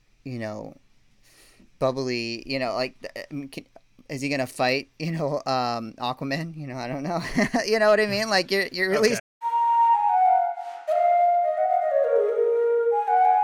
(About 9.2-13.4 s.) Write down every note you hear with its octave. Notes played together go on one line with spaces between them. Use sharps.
A#5
G#5
F#5
F5
D#5
F5
D#5
F#5
F5
D#5
C#5
A#4
G#4
A#4
G#5
F#5
G#5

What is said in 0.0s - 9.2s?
you know, bubbly. You know, like I mean, can, is he gonna fight? You know, um, Aquaman. You know, I don't know. you know what I mean? Like you're you're really Okay.